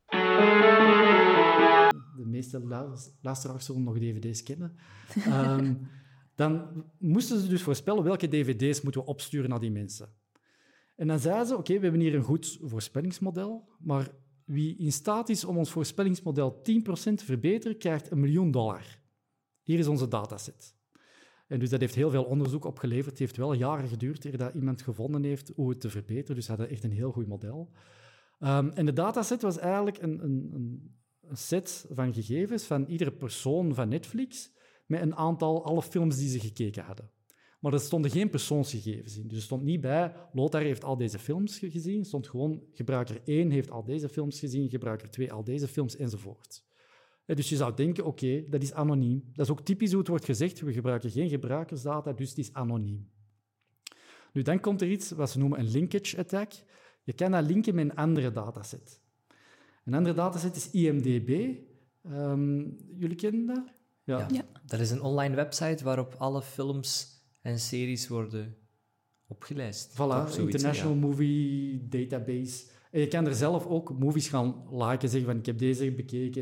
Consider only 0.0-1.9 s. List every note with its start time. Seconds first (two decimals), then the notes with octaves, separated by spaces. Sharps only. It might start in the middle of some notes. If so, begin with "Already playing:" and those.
0.14 F#3 A4
0.39 G#3
0.62 A3
0.80 A3
0.87 G#3
1.02 G#3
1.12 F#3
1.36 E3
1.60 E3 G#4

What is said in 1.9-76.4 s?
de meeste luisteraars zullen nog DVD's kennen, um, dan moesten ze dus voorspellen welke DVD's moeten we opsturen naar die mensen. En dan zeiden ze, oké, we hebben hier een goed voorspellingsmodel, maar wie in staat is om ons voorspellingsmodel 10% te verbeteren, krijgt een miljoen dollar. Hier is onze dataset. En dus dat heeft heel veel onderzoek opgeleverd. Het heeft wel jaren geduurd eer dat iemand gevonden heeft hoe het te verbeteren. Dus ze hadden echt een heel goed model. Um, en de dataset was eigenlijk een, een, een, set van gegevens van iedere persoon van Netflix met een aantal, alle films die ze gekeken hadden. Maar er stonden geen persoonsgegevens in. Dus er stond niet bij, Lothar heeft al deze films gezien. Er stond gewoon, gebruiker 1 heeft al deze films gezien, gebruiker 2 al deze films, enzovoort. Dus je zou denken, oké, dat is anoniem. Dat is ook typisch hoe het wordt gezegd, we gebruiken geen gebruikersdata, dus het is anoniem. Nu, dan komt er iets wat ze noemen een linkage attack. Je kan dat linken met een andere dataset. Een andere dataset is IMDB. Um, jullie kennen dat? Ja. ja. Dat is een online website waarop alle films en series worden opgelijst. Voilà, International Movie Database. En je kan er zelf ook movies gaan liken, zeggen van ik heb deze bekeken